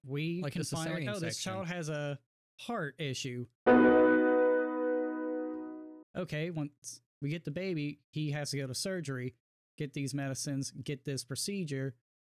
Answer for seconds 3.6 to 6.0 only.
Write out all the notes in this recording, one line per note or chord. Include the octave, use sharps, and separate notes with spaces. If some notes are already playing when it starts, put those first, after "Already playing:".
B3 D#4 F#4 B4